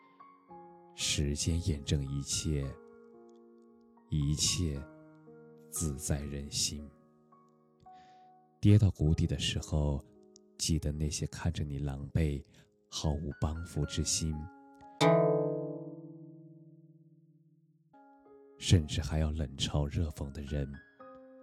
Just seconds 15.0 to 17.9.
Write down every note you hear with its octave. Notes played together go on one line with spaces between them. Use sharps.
D3 E3 D#4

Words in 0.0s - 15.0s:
时间验证一切，一切自在人心。跌到谷底的时候，记得那些看着你狼狈、毫无帮扶之心。